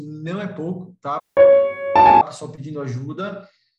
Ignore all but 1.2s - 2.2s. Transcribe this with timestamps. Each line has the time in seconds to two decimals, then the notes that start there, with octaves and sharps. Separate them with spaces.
1.37 C#5
1.96 A5
2.06 G#5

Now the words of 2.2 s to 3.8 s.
Pessoal pedindo ajuda.